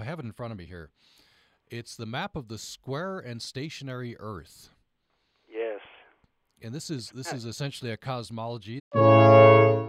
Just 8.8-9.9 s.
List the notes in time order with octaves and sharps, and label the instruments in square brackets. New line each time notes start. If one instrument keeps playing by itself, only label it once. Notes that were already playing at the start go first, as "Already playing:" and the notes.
[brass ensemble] A2 C#3 C#5